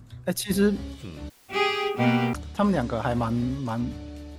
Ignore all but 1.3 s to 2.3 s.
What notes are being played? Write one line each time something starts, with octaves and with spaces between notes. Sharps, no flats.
G4 G#4
B2 A#3 G4